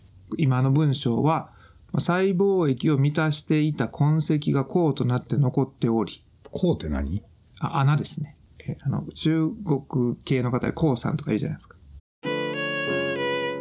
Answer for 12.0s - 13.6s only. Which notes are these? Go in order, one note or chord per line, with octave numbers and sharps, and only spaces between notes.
D3 F3 A3 D4 B4
C#5
F#2 C#3 G#3 C#4 F4
B4